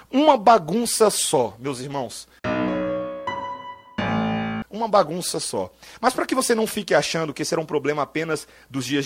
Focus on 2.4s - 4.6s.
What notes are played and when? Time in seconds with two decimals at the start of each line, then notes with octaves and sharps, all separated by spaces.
2.44 B1
2.68 C#5
3.27 B5
3.98 A1